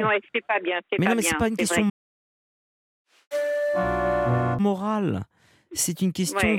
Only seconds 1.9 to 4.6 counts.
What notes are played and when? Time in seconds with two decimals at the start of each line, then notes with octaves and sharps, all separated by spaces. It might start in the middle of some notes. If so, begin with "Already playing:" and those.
3.32 D5
3.75 B1 F#3 D4 F4 F#4
4.25 F#2 B2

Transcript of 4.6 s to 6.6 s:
morale. C'est une question Ouais.